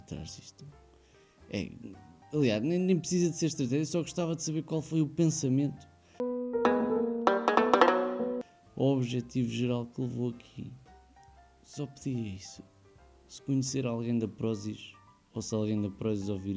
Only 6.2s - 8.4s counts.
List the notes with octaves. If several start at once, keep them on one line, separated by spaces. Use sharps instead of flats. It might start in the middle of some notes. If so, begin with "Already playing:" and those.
Already playing: B3 B4
A#4
G#3 B3 B4
B3 B4
A4
A#3 A#4
G3
G#3
A3 B3 B4
G3
F3
F#3
B3 B4